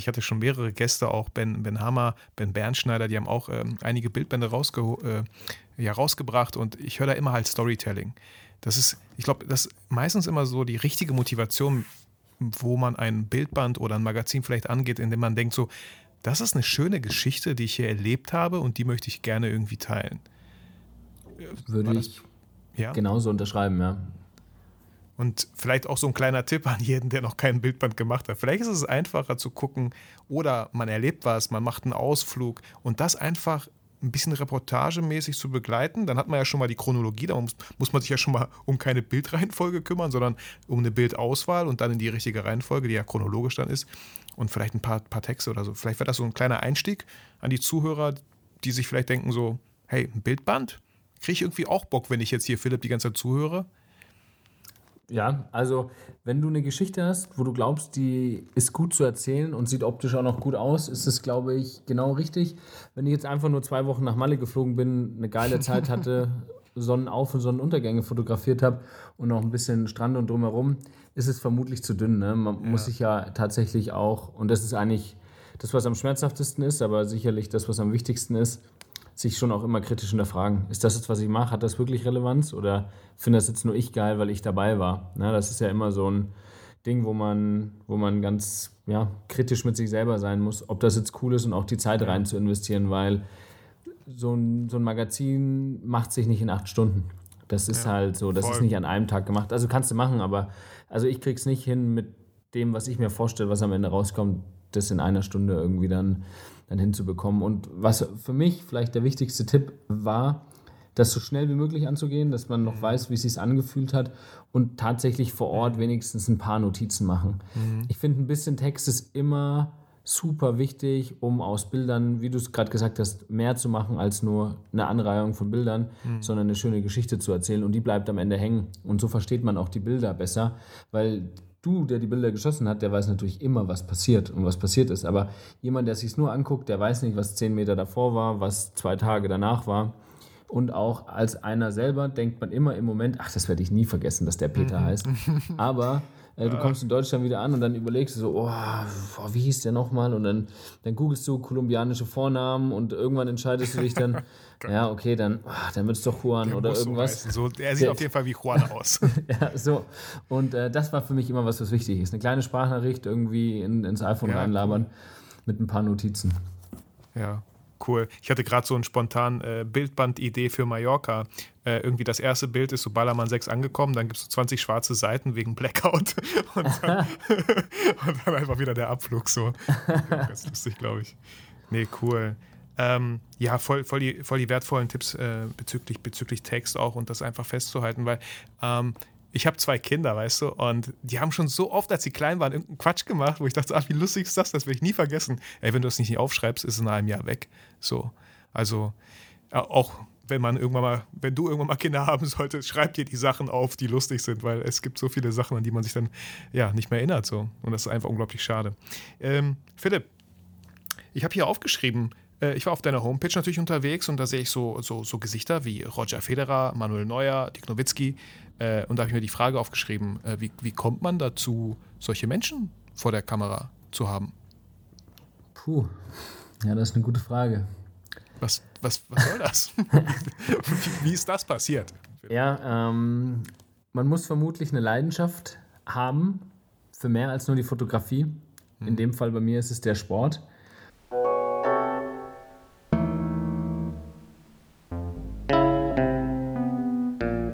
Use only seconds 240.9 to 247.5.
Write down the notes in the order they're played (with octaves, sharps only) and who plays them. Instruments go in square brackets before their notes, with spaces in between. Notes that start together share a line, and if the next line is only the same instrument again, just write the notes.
[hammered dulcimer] B2
G#4 C#5
C3 A4 C#5
[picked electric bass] D#2 D#3 E3 A3
[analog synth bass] F2
G#1
[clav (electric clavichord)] C#3 E4
C3
[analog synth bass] B3
[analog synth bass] A#1 [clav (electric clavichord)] A#2